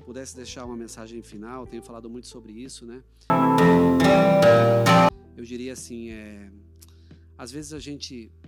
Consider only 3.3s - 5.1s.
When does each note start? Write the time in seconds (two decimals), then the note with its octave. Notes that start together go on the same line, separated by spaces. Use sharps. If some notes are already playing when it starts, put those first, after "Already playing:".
Already playing: C3 E3 A3 E4
3.58 F2
4.00 E3 G3
4.42 A#2
4.86 F3 C4 G4 D5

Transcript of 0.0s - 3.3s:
eu pudesse deixar uma mensagem final, tenho falado muito sobre isso, né?